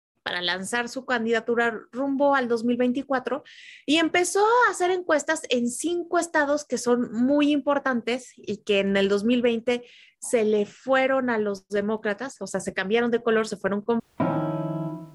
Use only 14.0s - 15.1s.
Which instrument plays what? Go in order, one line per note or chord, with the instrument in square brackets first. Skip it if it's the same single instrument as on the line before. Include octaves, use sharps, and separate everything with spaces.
[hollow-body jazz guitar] D#3 F3 C#4 D#4 E4